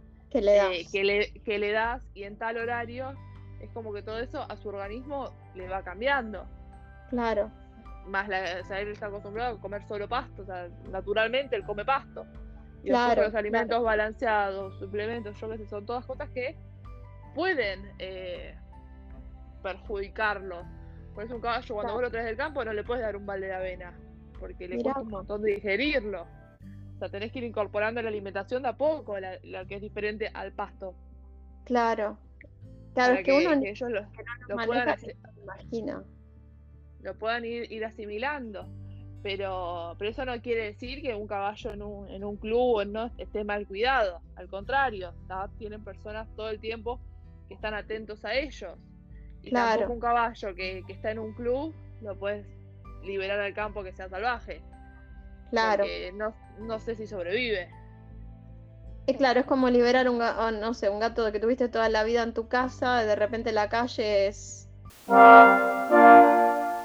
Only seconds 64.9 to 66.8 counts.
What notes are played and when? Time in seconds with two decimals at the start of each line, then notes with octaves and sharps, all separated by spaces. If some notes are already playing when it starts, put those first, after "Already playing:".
65.10 G3 C4 A#4 F5
65.90 A#3 D4 F4 D5 F5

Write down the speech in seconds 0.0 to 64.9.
que le, das. Eh, que, le, que le das y en tal horario, es como que todo eso a su organismo le va cambiando. Claro. Más la, o sea, él está acostumbrado a comer solo pasto, o sea, naturalmente él come pasto. Y claro, los alimentos balanceados, suplementos, yo qué sé, son todas cosas que pueden eh, perjudicarlo. Por eso un caballo cuando vos lo traes del campo no le puedes dar un balde de avena, porque le cuesta un montón de digerirlo. O sea, tenés que ir incorporando la alimentación de a poco, la, que es diferente al pasto. Claro. Claro, es que, uno ellos lo, puedan, lo puedan ir, ir asimilando pero, pero eso no quiere decir que un caballo en un, en un club no esté mal cuidado, al contrario, tienen personas todo el tiempo que están atentos a ellos. Y claro. tampoco un caballo que, está en un club lo puedes liberar al campo que sea salvaje. Claro. Porque no, no sé si sobrevive. Es claro, es como liberar un, no sé, un gato que tuviste toda la vida en tu casa, de repente la calle es